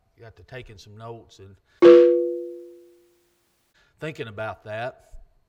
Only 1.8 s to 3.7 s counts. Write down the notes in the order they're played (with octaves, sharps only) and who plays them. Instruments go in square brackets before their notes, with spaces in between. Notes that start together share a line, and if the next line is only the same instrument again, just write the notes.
[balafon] F4 B4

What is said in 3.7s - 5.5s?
thinking about that,